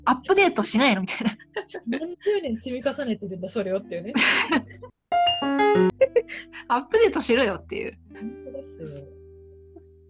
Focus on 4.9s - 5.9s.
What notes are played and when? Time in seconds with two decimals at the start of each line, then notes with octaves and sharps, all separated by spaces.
5.12 F5
5.27 F7
5.42 C#4
5.59 G#4
5.75 F#3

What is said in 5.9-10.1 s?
アップデートしろよっていう。本当ですよ。